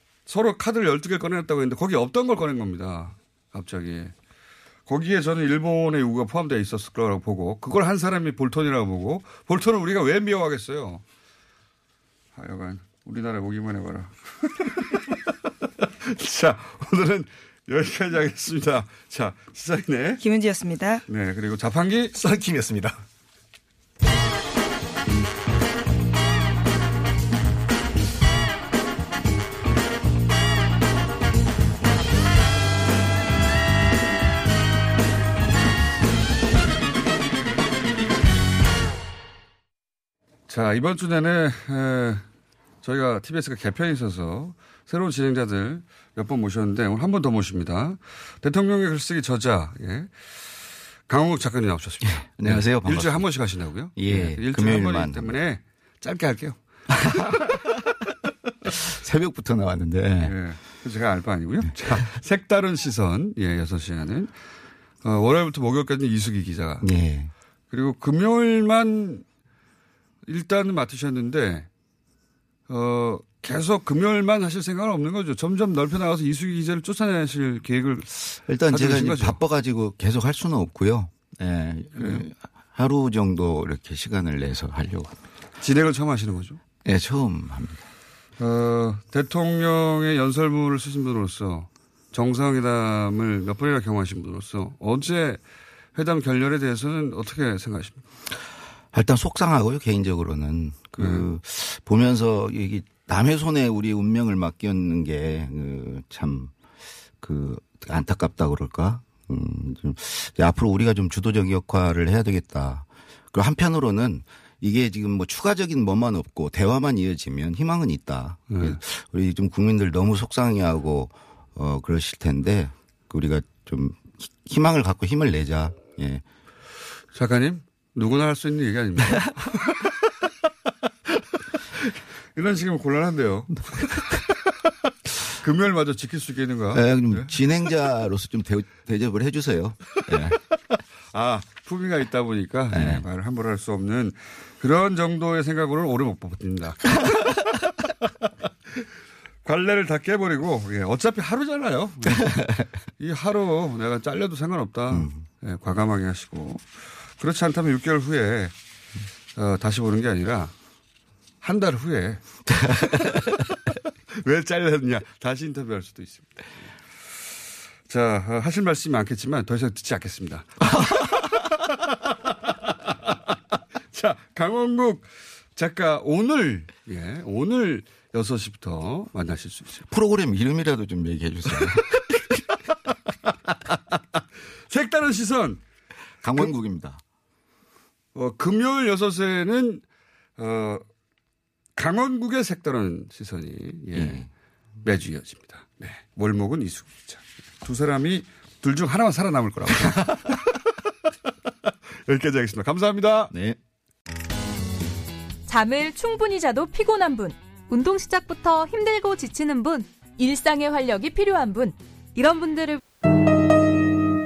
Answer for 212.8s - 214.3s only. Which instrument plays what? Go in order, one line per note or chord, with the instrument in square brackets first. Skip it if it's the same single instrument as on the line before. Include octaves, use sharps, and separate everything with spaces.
[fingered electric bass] G2 D#3 G3 [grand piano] E5
[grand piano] D#5
D#5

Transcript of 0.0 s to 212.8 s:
서로 카드를 12개 꺼냈다고 했는데 거기 없던 걸 꺼낸 겁니다. 갑자기. 거기에 저는 일본의 요구가 포함되어 있었을 거라고 보고 그걸 한 사람이 볼턴이라고 보고 볼턴을 우리가 왜 미워하겠어요. 하여간 우리나라에 오기만 해봐라. 자 오늘은 여기까지 하겠습니다. 자 시사인의 김은지였습니다. 네 그리고 자판기 썬킴이었습니다. 자, 이번 주 내내, 에, 저희가 TBS가 개편이 있어서 새로운 진행자들 몇번 모셨는데 오늘 한번더 모십니다. 대통령의 글쓰기 저자, 예. 강홍욱 작가님 나오셨습니다. 예, 안녕하세요. 네, 반갑습니다. 일주일에 한 번씩 하신다고요? 예, 네, 일주일에 한 번이기 때문에 짧게 할게요. 새벽부터 나왔는데. 예. 그래서 제가 알바 아니고요. 자, 색다른 시선, 예, 6시간은. 어, 월요일부터 목요일까지는 이수기 기자가. 예. 그리고 금요일만 일단은 맡으셨는데, 어, 계속 금요일만 하실 생각은 없는 거죠. 점점 넓혀 나가서 이수기 기자를 쫓아내실 계획을. 일단 제가 이제. 바빠가지고 계속 할 수는 없고요. 예. 그 하루 정도 이렇게 시간을 내서 하려고 합니다. 진행을 처음 하시는 거죠. 예, 처음 합니다. 어, 대통령의 연설문을 쓰신 분으로서 정상회담을 몇 번이나 경험하신 분으로서 어제 회담 결렬에 대해서는 어떻게 생각하십니까? 일단 속상하고요, 개인적으로는. 그, 보면서 이게 남의 손에 우리 운명을 맡겼는 게, 그, 참, 그, 안타깝다 그럴까? 음, 좀, 앞으로 우리가 좀 주도적 역할을 해야 되겠다. 그리고 한편으로는 이게 지금 뭐 추가적인 뭐만 없고 대화만 이어지면 희망은 있다. 그래서 우리 좀 국민들 너무 속상해하고 어, 그러실 텐데 우리가 좀 희망을 갖고 힘을 내자. 예. 작가님, 누구나 할수 있는 얘기 아닙니다. 이런 식이면 곤란한데요. 금요일마저 지킬 수 있겠는가? 예, 좀 네? 진행자로서 좀 대, 대접을 해 주세요. 예. 아, 품위가 있다 보니까 네. 네, 말을 함부로 할수 없는 그런 정도의 생각으로는 오래 못 버팁니다. 관례를 다 깨버리고 예, 어차피 하루잖아요. 예. 이 하루 내가 잘려도 상관없다. 예, 과감하게 하시고 그렇지 않다면 6개월 후에 어, 다시 보는 게 아니라 한달 후에 왜 잘렸냐 다시 인터뷰할 수도 있습니다. 자 어, 하실 말씀이 많겠지만 더 이상 듣지 않겠습니다. 자 강원국 작가 오늘 예 오늘 6시부터 만나실 수 있어요. 프로그램 이름이라도 좀 얘기해 주세요. 색다른 시선 강원국입니다. 어, 금요일 6시에는 어, 강원국의 색다른 시선이 예, 예. 매주 이어집니다. 네. 월목은 이수기 기자. 두 사람이 둘중 하나만 살아남을 거라고. 여기까지 하겠습니다. 감사합니다. 네. 잠을 충분히 자도 피곤한 분, 운동 시작부터 힘들고 지치는 분, 일상의 활력이 필요한 분, 이런 분들을